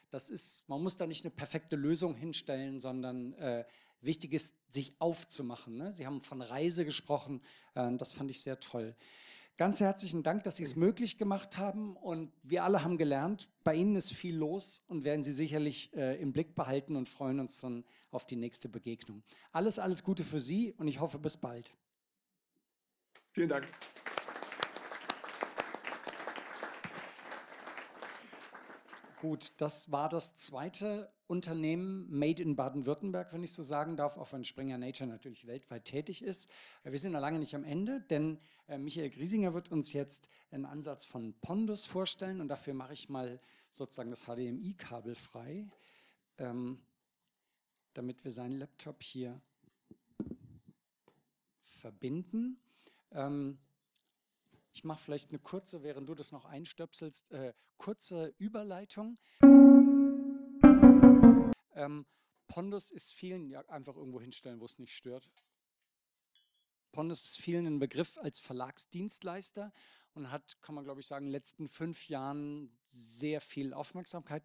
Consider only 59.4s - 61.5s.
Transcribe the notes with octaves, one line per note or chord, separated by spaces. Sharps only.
B3 C#4
C4 D4
B3 C#4
B3 C#4
A#3 C4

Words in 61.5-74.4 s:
Ähm, Pondus ist vielen, ja, einfach irgendwo hinstellen, wo es nicht stört. Pondus ist vielen ein Begriff als Verlagsdienstleister und hat, kann man glaube ich sagen, in den letzten fünf Jahren sehr viel Aufmerksamkeit